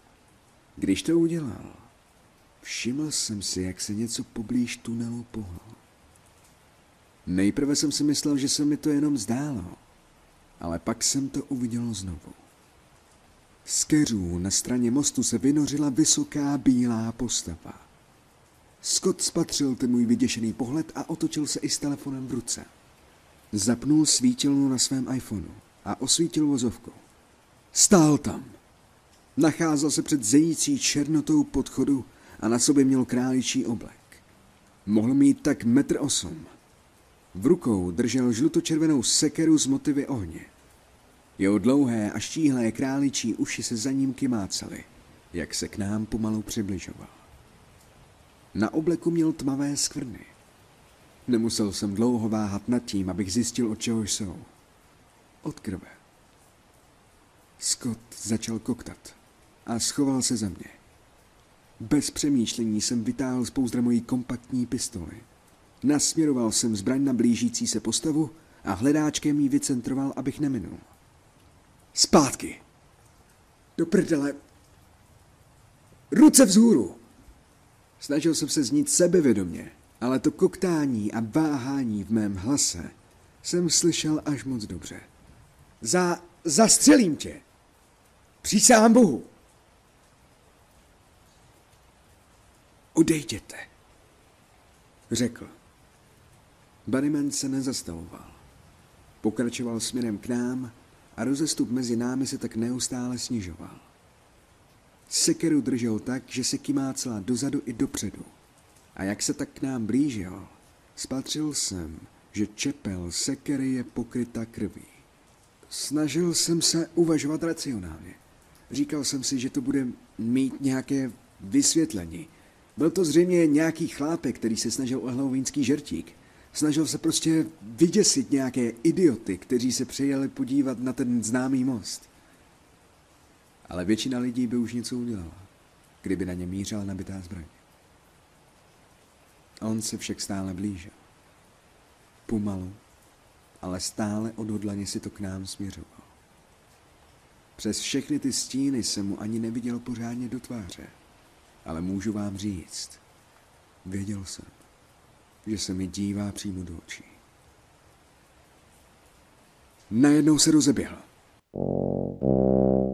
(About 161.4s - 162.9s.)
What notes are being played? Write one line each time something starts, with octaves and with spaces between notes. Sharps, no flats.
F#1
C2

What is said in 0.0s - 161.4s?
Když to udělal, Všiml jsem si, jak se něco poblíž tunelu pohlo. Nejprve jsem si myslel, že se mi to jenom zdálo, ale pak jsem to uviděl znovu. Z keřů na straně mostu se vynořila vysoká bílá postava. Scott spatřil ten můj vyděšený pohled a otočil se i s telefonem v ruce. Zapnul svítilnu na svém iPhoneu a osvítil vozovku. Stál tam. Nacházel se před zející černotou podchodu a na sobě měl králičí oblek. Mohl mít tak metr osm. V rukou držel žlutočervenou sekeru z motivy ohně. Jeho dlouhé a štíhlé králičí uši se za ním kymácaly, jak se k nám pomalu přibližoval. Na obleku měl tmavé skvrny. Nemusel jsem dlouho váhat nad tím, abych zjistil, od čeho jsou. Od krve. Scott začal koktat a schoval se za mě. Bez přemýšlení jsem vytáhl z pouzdra mojí kompaktní pistoli. Nasměroval jsem zbraň na blížící se postavu a hledáčkem ji vycentroval, abych neminul. Zpátky! Do prdele! Ruce vzhůru! Snažil jsem se znít sebevědomě, ale to koktání a váhání v mém hlase jsem slyšel až moc dobře. Za... zastřelím tě! Přísahám Bohu! Odejděte, řekl. Bunnyman se nezastavoval. Pokračoval směrem k nám a rozestup mezi námi se tak neustále snižoval. Sekeru držel tak, že se kymácela dozadu i dopředu. A jak se tak k nám blížil, spatřil jsem, že čepel sekery je pokryta krví. Snažil jsem se uvažovat racionálně. Říkal jsem si, že to bude mít nějaké vysvětlení. Byl to zřejmě nějaký chlápek, který se snažil o halloweenský žertík. Snažil se prostě vyděsit nějaké idioty, kteří se přijeli podívat na ten známý most. Ale většina lidí by už něco udělala, kdyby na ně mířila nabitá zbraň. On se však stále blížil. Pomalu, ale stále odhodlaně si to k nám směřoval. Přes všechny ty stíny jsem mu ani neviděl pořádně do tváře. Ale můžu vám říct, věděl jsem, že se mi dívá přímo do očí. Najednou se rozeběhl.